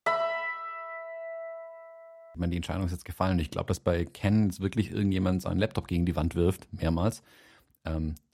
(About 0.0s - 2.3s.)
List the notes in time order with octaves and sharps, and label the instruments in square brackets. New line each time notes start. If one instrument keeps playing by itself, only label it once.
[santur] E5 B5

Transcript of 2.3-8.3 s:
Ich meine, die Entscheidung ist jetzt gefallen. Und ich glaube, dass bei Canon jetzt wirklich irgendjemand seinen Laptop gegen die Wand wirft, mehrmals. Ähm,